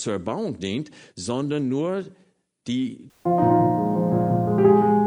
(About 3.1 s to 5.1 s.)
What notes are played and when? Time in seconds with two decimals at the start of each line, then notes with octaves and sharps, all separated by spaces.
3.25 F3 F4
3.38 A#2 D#4
3.50 F4
3.60 A#2
3.78 G#3
3.95 F3
4.12 A#2
4.30 A#2
4.47 G#3
4.58 G4
4.64 G#3 G#4
4.82 G#3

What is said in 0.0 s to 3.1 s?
zur Erbauung dient, sondern nur die,